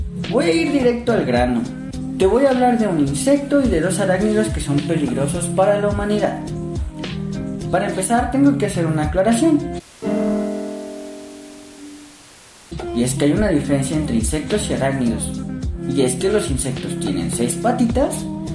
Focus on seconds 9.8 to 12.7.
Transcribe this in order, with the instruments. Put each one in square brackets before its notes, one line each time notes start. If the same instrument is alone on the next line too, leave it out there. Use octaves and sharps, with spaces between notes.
[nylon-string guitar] G#3 B3 D4 E4 G4 A4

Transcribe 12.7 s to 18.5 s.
y es que hay una diferencia entre insectos y arácnidos. Y es que los insectos tienen seis patitas